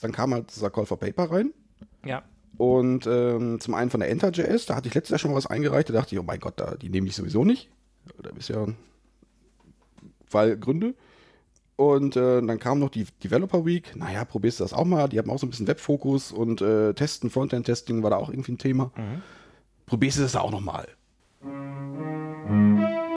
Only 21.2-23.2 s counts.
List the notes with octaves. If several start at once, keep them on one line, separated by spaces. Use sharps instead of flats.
C#3
D#3
G#2
E4